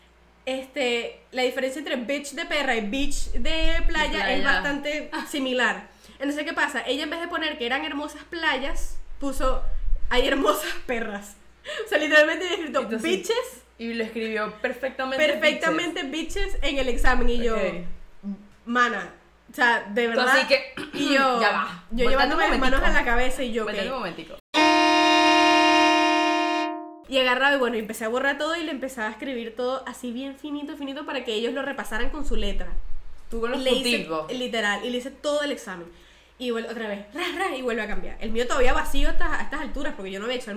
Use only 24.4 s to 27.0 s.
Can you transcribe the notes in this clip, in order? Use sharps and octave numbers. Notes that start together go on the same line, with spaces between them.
D#4 F4